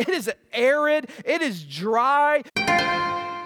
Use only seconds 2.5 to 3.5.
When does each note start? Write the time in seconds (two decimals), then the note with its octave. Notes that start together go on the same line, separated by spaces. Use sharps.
2.56 G5
2.67 F4
2.78 C5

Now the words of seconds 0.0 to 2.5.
It is arid. It is dry.